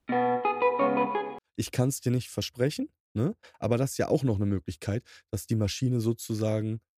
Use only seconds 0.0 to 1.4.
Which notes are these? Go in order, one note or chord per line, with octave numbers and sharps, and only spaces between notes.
B2 B3
G#4
B4
C#3 G#3 B3 C#5
B4
G#4